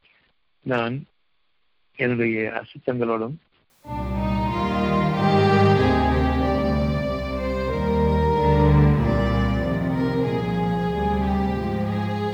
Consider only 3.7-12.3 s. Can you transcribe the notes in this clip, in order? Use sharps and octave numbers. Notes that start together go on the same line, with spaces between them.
C2 A#2 G3 D4
D#4
D#2 D#3 G3 F4
G#2 D#3 G3 G4
D2 C3 D#3 G#4
G4
D2 C3 G3 D5
C2 C3 G3
C5
D#2 D#3 G3 A#4
D2 D3 G3
C2 A#2 G3 D5
F2 C3 D#3
A#4
C2 A#2 F3 G#4
D2 C3 G3
G4
G#2 F3
G#4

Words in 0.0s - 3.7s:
நான் என்னுடைய அசுத்தங்களோடும்